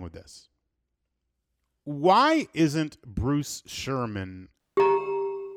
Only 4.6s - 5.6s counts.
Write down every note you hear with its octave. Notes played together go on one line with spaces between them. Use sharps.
G4 A#5